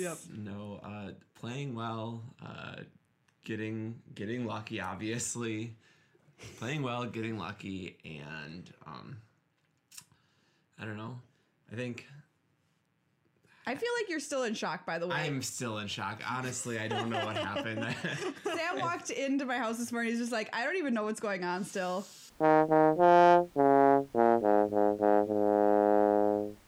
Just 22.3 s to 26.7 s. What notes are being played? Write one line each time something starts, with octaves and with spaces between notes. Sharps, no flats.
D#3
D#3
F3
C#3
A#2
G#2
G#2
G#2
G#2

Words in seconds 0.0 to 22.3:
nice, Yep. No, uh, playing well, uh, getting getting lucky, obviously. Playing well, getting lucky, and um, I don't know. I think I feel like you're still in shock, by the way. I'm still in shock. Honestly, I don't know what happened. Sam walked into my house this morning. He's just like, I don't even know what's going on still.